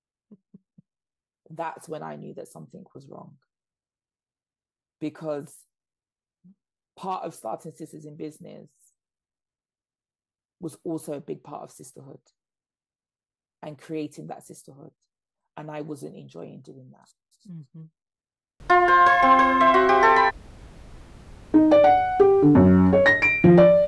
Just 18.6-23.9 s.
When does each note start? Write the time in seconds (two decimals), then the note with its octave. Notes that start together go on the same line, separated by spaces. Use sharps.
18.70 F4
18.88 C5
19.06 C5
19.22 C4
19.39 C5
19.61 E5
19.74 F#4
19.89 G4
20.03 A4
20.16 B5
21.54 D#4
21.71 D5
21.84 F#5
22.20 G4
22.42 D3
22.55 F#2
22.93 C#5
23.06 A#6
23.22 D7
23.44 F3
23.57 D5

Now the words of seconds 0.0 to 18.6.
That's when I knew that something was wrong. Because part of starting Sisters in Business was also a big part of sisterhood and creating that sisterhood. And I wasn't enjoying doing that. Mm-hmm.